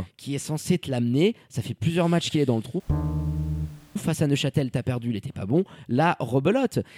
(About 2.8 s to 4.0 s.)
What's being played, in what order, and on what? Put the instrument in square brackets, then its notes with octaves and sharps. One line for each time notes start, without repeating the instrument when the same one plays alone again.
[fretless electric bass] D#2 D3 D#3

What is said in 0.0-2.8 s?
hein. qui est censé te l'amener, ça fait plusieurs matchs qu'il est dans le trou.